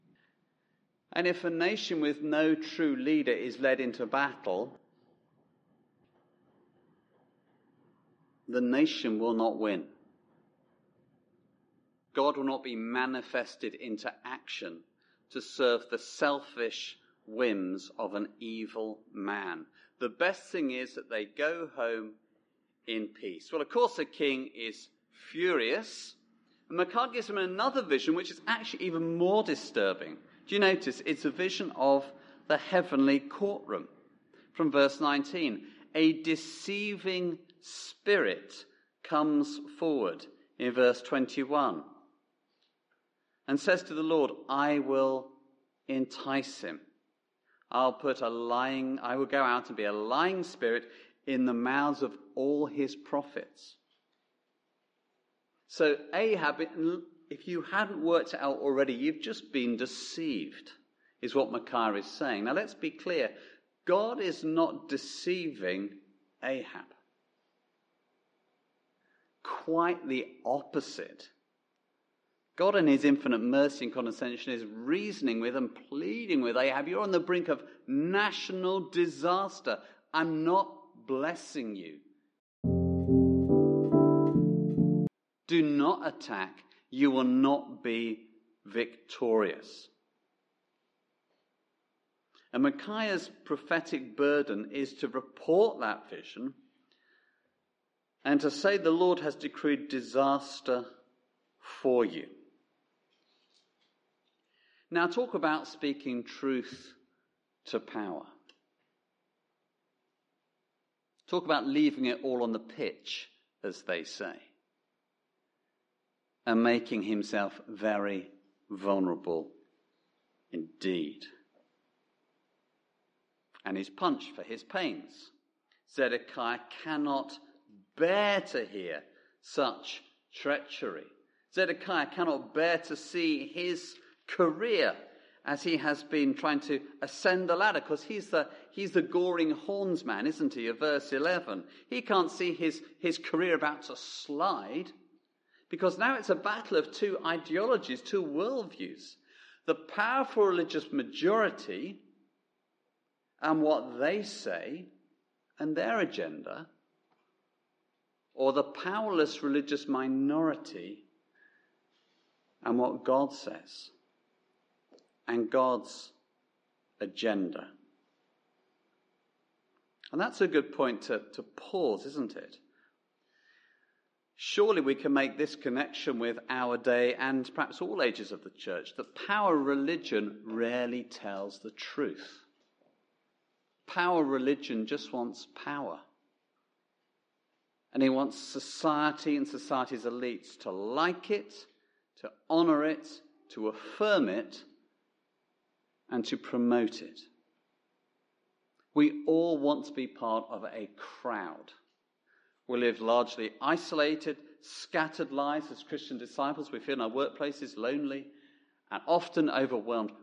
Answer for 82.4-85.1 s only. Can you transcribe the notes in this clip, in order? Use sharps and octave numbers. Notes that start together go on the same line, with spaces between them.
F2 C3 G3
F2 C3 G3
D3 G3 B3 E4
D3 G3 B3 E4
D3 F3 A3
D3 F3 A3